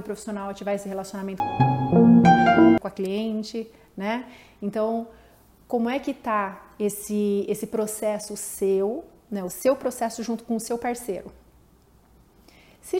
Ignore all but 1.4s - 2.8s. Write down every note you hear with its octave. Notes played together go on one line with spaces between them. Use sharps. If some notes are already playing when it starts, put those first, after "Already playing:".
Already playing: G#5
C3 G#5
F3 A#3
F3 G5
F5
A#3 E4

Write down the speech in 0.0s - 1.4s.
profissional ativar esse relacionamento